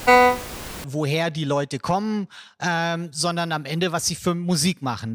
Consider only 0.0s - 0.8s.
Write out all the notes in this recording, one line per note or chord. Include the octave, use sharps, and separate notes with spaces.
B3